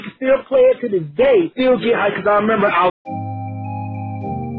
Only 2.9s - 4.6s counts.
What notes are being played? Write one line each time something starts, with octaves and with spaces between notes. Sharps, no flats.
G#2 F3 G#3 C4 G5
G#5
G5
F2 C3 D#3 A#3 G5